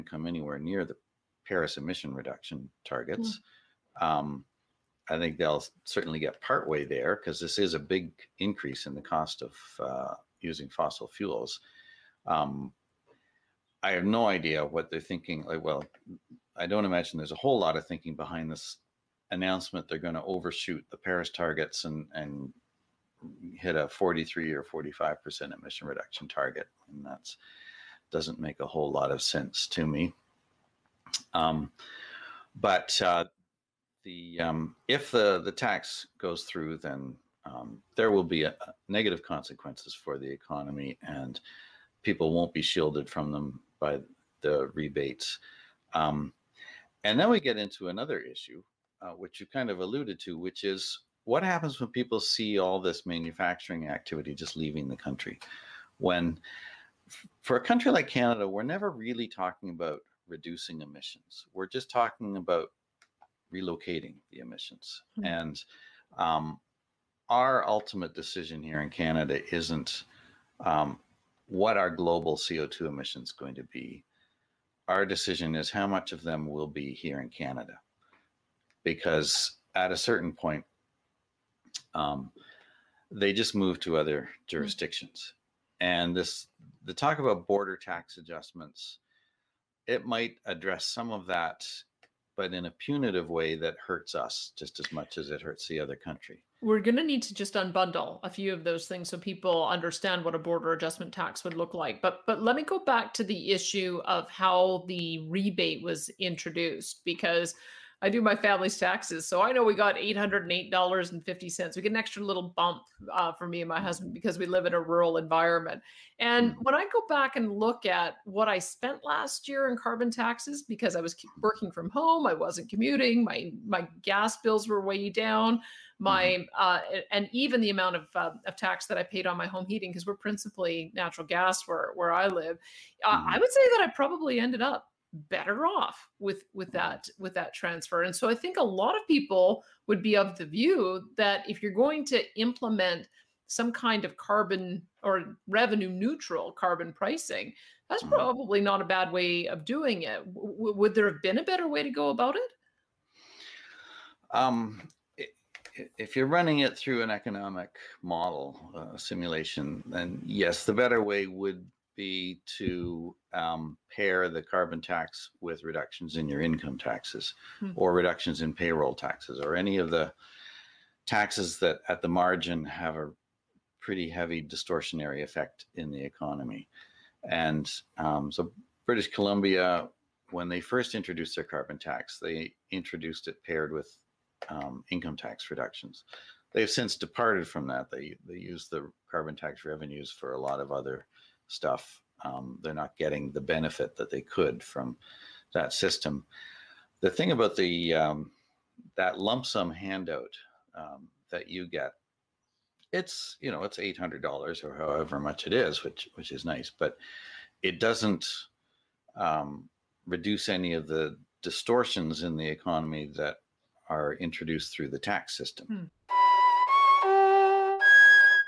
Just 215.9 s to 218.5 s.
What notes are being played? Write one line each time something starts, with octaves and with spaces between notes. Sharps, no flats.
B5
C#6
G4
G#6